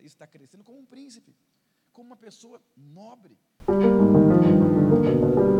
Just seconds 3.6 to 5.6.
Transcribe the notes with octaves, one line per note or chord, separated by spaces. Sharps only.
G3
A#3
G#2
D#3
F3
G2
G2
D3
A#3
B2
B2
G3